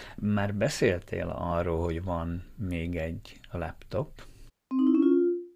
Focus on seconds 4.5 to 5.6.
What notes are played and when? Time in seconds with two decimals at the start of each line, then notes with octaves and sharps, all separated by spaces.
4.71 C4
4.79 D#4
4.87 E4
4.95 C#4
5.02 F4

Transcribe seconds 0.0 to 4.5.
Már beszéltél arról, hogy van még egy laptop,